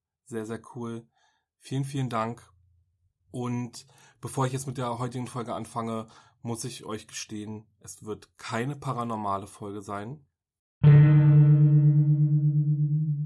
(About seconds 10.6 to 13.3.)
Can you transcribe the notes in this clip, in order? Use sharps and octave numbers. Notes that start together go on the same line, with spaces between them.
D3 D#3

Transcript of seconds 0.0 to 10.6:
sehr, sehr cool. Vielen, vielen Dank. Und bevor ich jetzt mit der heutigen Folge anfange, muss ich euch gestehen, es wird keine paranormale Folge sein.